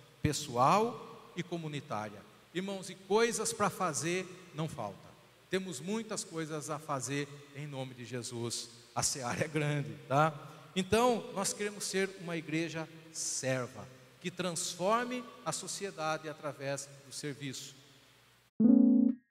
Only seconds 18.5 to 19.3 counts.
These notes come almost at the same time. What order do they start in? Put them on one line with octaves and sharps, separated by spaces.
A3 B3 C#4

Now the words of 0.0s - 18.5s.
pessoal e comunitária. Irmãos, e coisas para fazer não falta. Temos muitas coisas a fazer em nome de Jesus. A seara é grande, tá? Então, nós queremos ser uma igreja serva, que transforme a sociedade através do serviço.